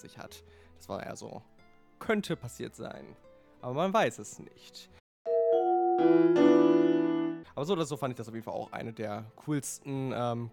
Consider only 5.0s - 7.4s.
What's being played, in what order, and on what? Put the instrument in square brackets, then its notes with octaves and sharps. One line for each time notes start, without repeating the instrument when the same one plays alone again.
[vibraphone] A#4 E5
F4 F#5
[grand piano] E3 [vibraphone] F4
[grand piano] E3 B3 D4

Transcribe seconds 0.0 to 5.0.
sich hat. Das war eher so, könnte passiert sein. Aber man weiß es nicht.